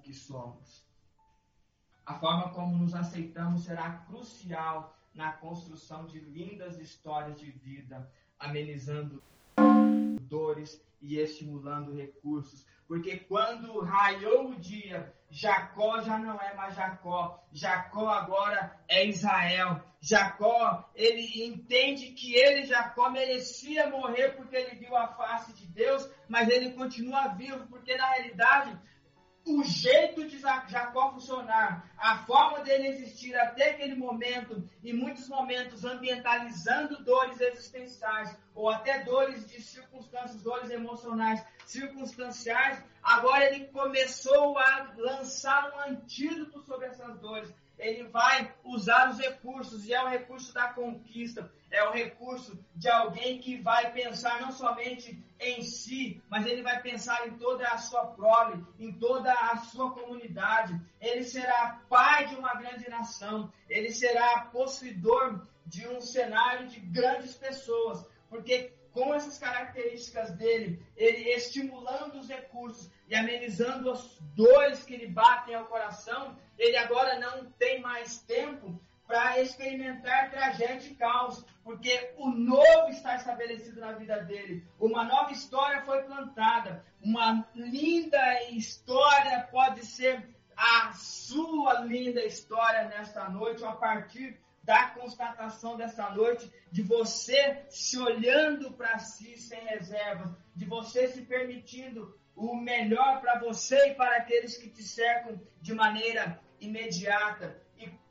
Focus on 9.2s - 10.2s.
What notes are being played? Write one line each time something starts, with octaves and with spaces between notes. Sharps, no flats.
A3 D4 C5